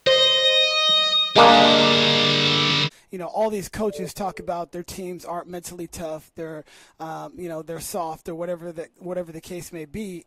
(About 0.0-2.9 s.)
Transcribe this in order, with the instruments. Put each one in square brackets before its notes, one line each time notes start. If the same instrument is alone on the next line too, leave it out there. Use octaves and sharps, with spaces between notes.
[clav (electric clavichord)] C5 [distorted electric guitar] D#5
[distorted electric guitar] D3 G3 [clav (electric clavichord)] G#3 A#3 D4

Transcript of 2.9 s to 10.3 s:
You know, all these coaches talk about their teams aren't mentally tough, they're, um, you know, they're soft or whatever the whatever the case may be.